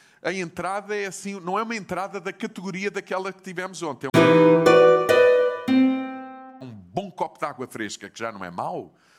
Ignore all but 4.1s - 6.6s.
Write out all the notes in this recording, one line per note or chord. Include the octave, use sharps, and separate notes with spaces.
E3 D#4 E4 G4 B4
F#4 B4 D5
B4 D5 D#5
C4